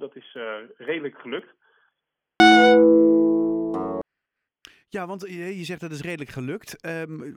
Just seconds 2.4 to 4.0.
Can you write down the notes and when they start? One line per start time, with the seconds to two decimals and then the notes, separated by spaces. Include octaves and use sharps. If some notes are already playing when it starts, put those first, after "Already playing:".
Already playing: A2 A3 F#5
2.50 E3
3.74 F#2 F#3